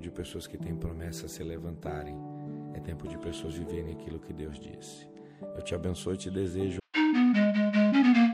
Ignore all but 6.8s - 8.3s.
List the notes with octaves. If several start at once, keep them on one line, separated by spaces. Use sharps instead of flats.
D#4
B3
G#3
G#3
G#3
C#4
B3
A#3